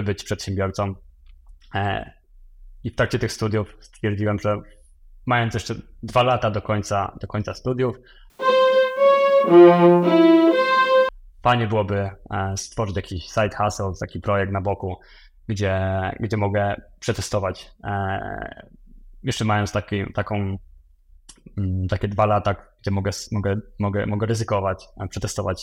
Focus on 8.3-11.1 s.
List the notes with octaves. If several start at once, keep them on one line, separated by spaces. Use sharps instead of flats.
C5
C#5
F3
E4
C5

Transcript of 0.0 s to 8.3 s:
być przedsiębiorcą. I w trakcie tych studiów stwierdziłem, że mając jeszcze dwa lata do końca, do końca studiów,